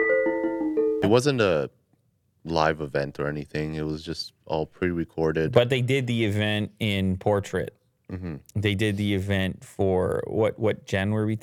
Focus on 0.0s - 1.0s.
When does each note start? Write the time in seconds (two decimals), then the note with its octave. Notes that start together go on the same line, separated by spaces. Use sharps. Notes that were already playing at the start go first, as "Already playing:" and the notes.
Already playing: E4 A4 B6
0.09 C5
0.26 E4
0.43 E4
0.61 D#4
0.77 A4